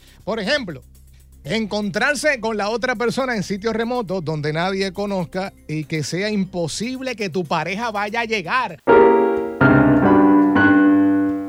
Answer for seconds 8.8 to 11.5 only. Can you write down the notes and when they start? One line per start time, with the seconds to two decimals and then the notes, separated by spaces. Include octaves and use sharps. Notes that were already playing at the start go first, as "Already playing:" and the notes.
8.87 A#3 C#4 E4 G4 G#4 A#4
9.61 C#2 G2 C3 C5 F6
10.02 G2 G3 D4 F#4 B5
10.55 G2 F#6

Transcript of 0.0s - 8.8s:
Por ejemplo, encontrarse con la otra persona en sitios remotos donde nadie conozca y que sea imposible que tu pareja vaya a llegar.